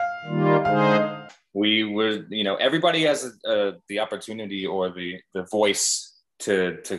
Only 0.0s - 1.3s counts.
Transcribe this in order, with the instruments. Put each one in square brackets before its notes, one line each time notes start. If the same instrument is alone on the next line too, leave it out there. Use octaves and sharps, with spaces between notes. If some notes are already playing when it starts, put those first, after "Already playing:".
Already playing: [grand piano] F5
[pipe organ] D#3 G3 A#3 F4
[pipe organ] D3 G#3 D#4 G#4 C5 [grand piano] F5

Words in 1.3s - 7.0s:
we were, you know, everybody has uh, the opportunity or the the voice to to